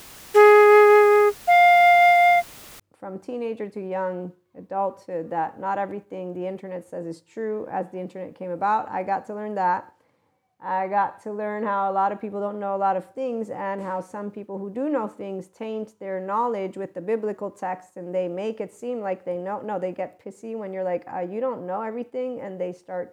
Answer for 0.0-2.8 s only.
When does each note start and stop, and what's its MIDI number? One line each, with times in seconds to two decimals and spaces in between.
0.34 1.28 68
1.47 2.39 77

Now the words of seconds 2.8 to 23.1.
from teenager to young adulthood that not everything the internet says is true as the internet came about. I got to learn that. I got to learn how a lot of people don't know a lot of things and how some people who do know things taint their knowledge with the biblical text and they make it seem like they know. No, they get pissy when you're like, uh, you don't know everything, and they start